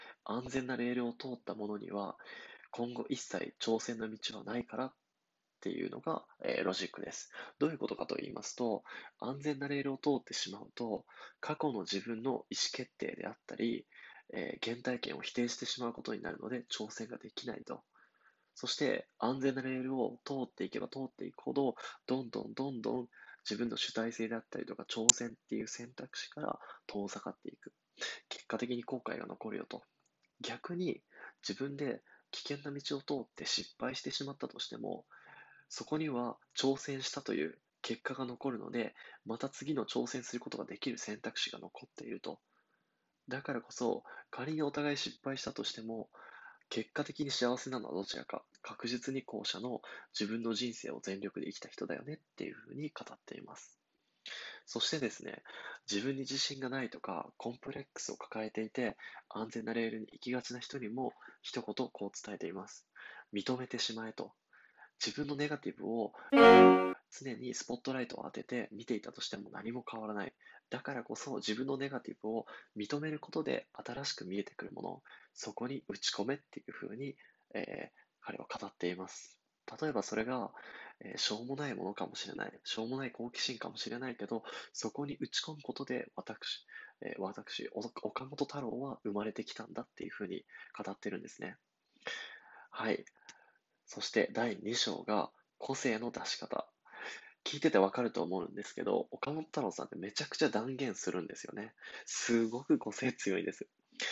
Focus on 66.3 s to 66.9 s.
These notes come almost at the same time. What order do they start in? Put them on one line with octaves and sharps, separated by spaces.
C#4 A#3 A#4 F#3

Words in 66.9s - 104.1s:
常にスポットライトを当てて見ていたとしても何も変わらない。だからこそ自分のネガティブを認めることで新しく見えてくるもの、そこに打ち込めっていうふうに、えー彼は語っています。例えばそれが、えーしょうもないものかもしれない。しょうもない好奇心かもしれないけど、そこに打ち込むことで私、えー私、お岡本太郎は生まれてきたんだっていうふうに語ってるんですね。はい。そして第2章が個性の出し方。聞いててわかると思うんですけど、岡本太郎さんってめちゃくちゃ断言するんですよね。すごく個性強いです。